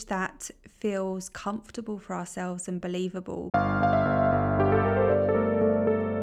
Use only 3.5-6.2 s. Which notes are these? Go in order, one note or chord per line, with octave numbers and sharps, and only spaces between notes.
G1 F5
G1 F5
E5
G1
G1
G2 G4
A4
G1 A#4
C5
G1 D5
A4
A3 A#4
A3 A4
A3 A4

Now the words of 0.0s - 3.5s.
that feels comfortable for ourselves and believable